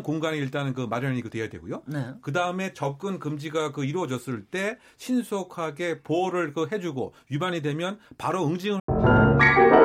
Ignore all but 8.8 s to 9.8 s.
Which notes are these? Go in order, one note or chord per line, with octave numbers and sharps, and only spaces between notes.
F1
F1 A2 B3 F6
C#2 C#3 A#3
D6 G#6 A#6 B6 C#7
A#3 F#4 G4 G5
C4 D#4 E4 A4 A#4 F#5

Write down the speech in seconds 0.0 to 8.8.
공간이 일단은 그 마련이 그 돼야 되고요. 네. 그 다음에 접근 금지가 그 이루어졌을 때 신속하게 보호를 그 해주고 위반이 되면 바로 응징을